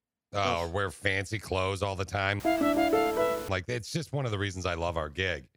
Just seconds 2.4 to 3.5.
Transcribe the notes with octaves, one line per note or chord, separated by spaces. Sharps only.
E4 F5
D4 E5
E4 F5
A4 F5
B4 E5